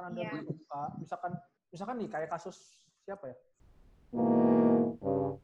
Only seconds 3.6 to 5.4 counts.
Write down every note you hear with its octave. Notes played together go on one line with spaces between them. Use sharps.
G#2 B2 E3 A#3
G2 C#3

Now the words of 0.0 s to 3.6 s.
anda Iya. suka, misalkan misalkan nih kayak kasus siapa ya?